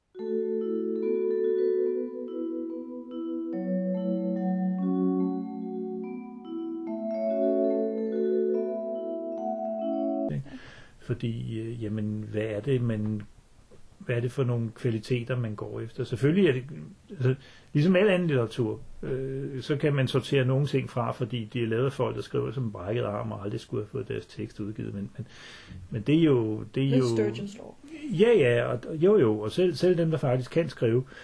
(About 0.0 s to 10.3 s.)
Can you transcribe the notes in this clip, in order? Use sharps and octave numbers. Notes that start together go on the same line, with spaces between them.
F#4
A3 A4
E4
A4
B3 F#4
F#4
A4
F#4
B4
B3
E4
B3
E4
F#3 C#5
A3 E4
F#3 F#5
C#4 F#4
A3
F#4
B3
E4
A3 E5
E5
C#5
C#4 F#4
A4
A4
A3 B4
A4
B4
F#4 A4
A4
B3 E5
E4
E5
A3 F#5
E5
C#4 E4
C#5